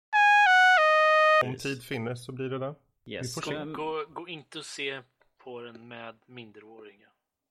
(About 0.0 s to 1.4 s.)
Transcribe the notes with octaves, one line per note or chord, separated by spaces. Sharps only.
G#5
F#5
D#5